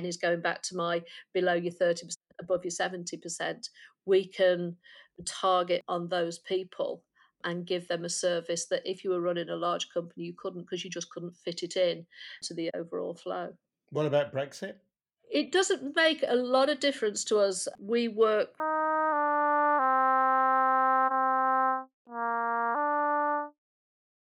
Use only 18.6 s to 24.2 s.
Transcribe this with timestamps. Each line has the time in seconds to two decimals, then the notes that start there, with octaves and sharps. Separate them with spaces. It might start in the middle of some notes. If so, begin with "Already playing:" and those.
Already playing: D#4
19.13 D4
19.79 C4
21.10 C4
22.10 A#3
22.75 D4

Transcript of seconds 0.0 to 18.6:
is going back to my below your 30%, above your 70%. We can target on those people and give them a service that if you were running a large company you couldn't because you just couldn't fit it in to the overall flow. What about Brexit? It doesn't make a lot of difference to us. We work